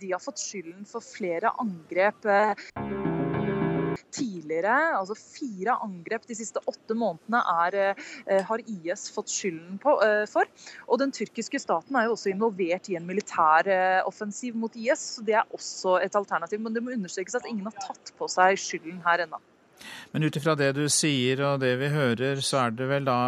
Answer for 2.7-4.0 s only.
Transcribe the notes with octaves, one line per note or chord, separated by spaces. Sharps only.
C#2
G3
E3
C#3
C#2
G3
E3
C#3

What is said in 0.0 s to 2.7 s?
De har fått skylden for flere angrep eh,